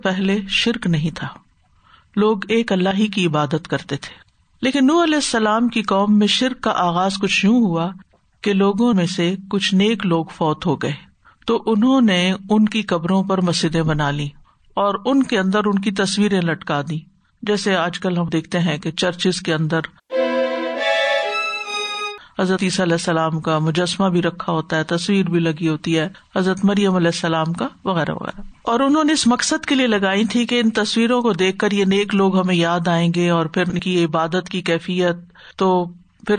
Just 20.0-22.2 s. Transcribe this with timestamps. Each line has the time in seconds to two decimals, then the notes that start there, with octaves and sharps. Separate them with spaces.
20.11 B3 E4 C5
20.77 C#5 D5 E5 G#5 A6
21.25 G#4 E6
21.66 G#4 D#6